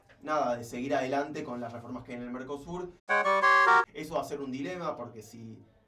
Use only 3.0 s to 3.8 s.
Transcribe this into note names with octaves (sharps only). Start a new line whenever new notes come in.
G#3 C#5 F#5 G5
G3 D5 C#6
G4 C#5 C6
F#4 G4 A#4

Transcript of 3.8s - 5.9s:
Eso va a ser un dilema porque si